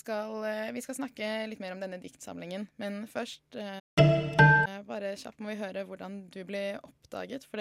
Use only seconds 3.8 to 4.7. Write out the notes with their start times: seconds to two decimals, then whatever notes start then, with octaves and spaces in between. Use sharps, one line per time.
3.98 D3 E4
4.39 D3 A5 G6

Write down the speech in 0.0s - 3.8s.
skal, vi skal snakke litt mer om denne diktsamlingen, men først